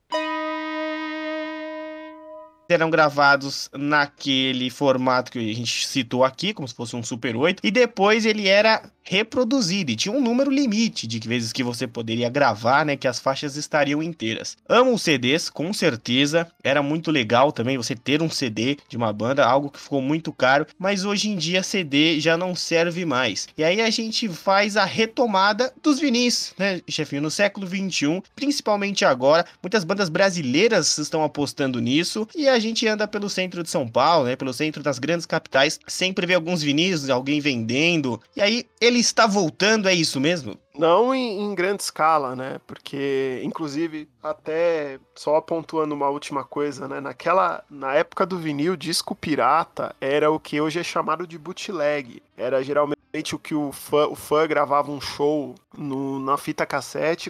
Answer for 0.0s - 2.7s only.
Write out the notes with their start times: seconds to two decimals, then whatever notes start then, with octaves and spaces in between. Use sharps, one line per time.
0.12 D#4 D#5 B5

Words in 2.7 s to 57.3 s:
eram gravados naquele formato que a gente citou aqui, como se fosse um Super 8, e depois ele era reproduzido e tinha um número limite de vezes que você poderia gravar, né, que as faixas estariam inteiras. Amo os CDs, com certeza, era muito legal também você ter um CD de uma banda banda, algo que ficou muito caro, mas hoje em dia CD já não serve mais. E aí a gente faz a retomada dos vinis, né, chefinho? No século 21, principalmente agora, muitas bandas brasileiras estão apostando nisso e a gente anda pelo centro de São Paulo, né, pelo centro das grandes capitais, sempre vê alguns vinis, alguém vendendo. E aí ele está voltando, é isso mesmo? Não em, em, grande escala, né? Porque, inclusive, até só pontuando uma última coisa, né? Naquela, na época do vinil, disco pirata era o que hoje é chamado de bootleg. Era geralmente o que o fã, o fã gravava um show no, na fita cassete,